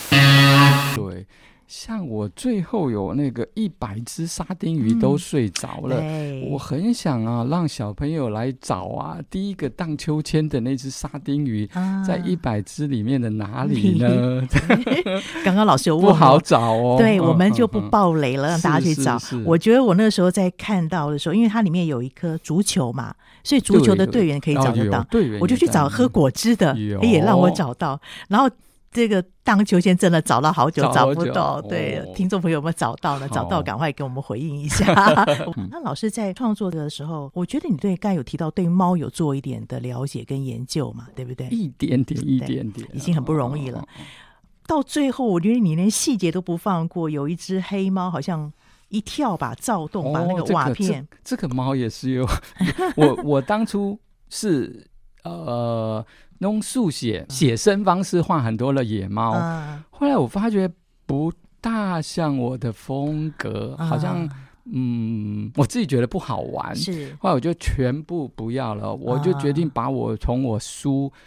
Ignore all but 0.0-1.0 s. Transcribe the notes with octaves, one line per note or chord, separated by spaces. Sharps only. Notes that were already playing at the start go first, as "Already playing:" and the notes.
C#3